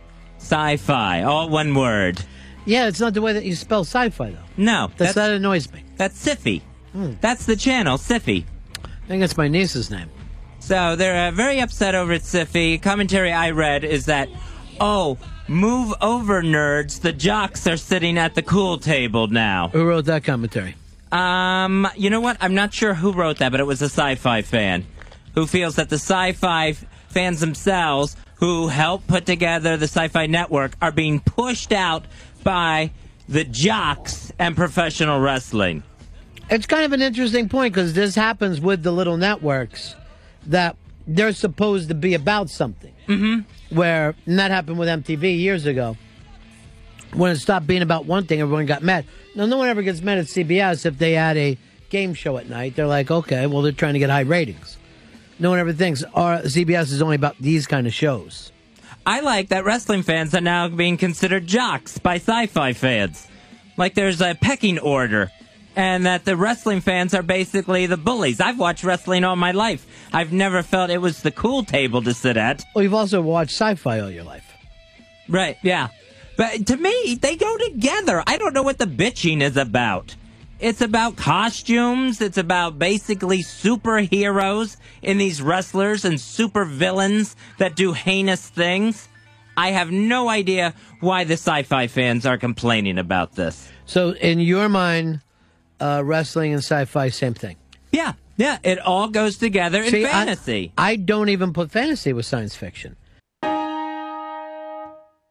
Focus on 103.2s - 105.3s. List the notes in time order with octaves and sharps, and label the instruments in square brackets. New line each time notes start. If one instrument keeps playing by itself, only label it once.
[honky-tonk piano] D#4 G#5 A#5